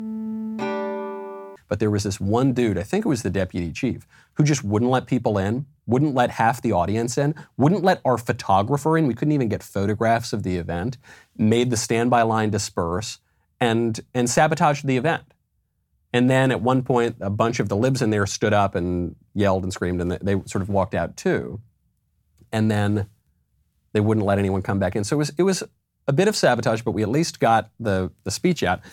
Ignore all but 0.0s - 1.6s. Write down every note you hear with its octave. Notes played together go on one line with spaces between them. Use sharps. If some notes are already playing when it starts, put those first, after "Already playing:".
Already playing: A3
G3 D4 G4